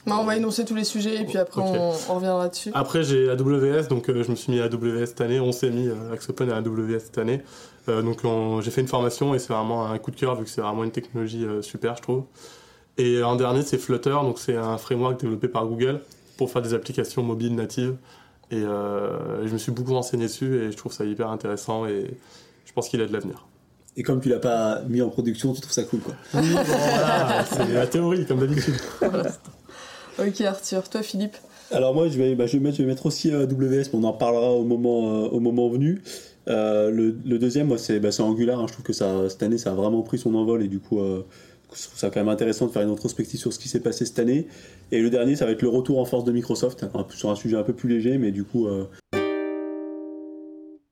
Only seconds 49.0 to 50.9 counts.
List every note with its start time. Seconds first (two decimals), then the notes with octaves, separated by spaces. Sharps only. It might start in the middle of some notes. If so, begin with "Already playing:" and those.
49.13 D#4 G4 D5